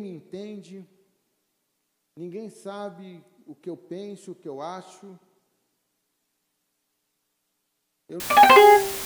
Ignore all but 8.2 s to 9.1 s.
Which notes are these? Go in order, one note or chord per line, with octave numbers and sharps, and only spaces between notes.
D5
G#5
G5
C5
G#4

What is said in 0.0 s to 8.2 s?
me entende, ninguém sabe o que eu penso, o que eu acho. Eu